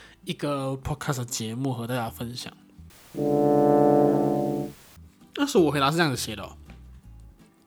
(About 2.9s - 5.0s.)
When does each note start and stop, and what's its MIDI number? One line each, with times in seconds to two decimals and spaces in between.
3.15 4.63 37
3.15 4.63 50